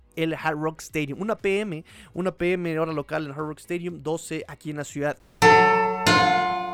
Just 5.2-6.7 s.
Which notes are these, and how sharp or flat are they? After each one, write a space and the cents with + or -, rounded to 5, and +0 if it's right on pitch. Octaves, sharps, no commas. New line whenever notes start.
F#3 +0 A4 +20
F4 +10 F#5 -30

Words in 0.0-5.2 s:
el Hard Rock Stadium. Una PM, una PM hora local en Hard Rock Stadium, 12 aquí en la Ciudad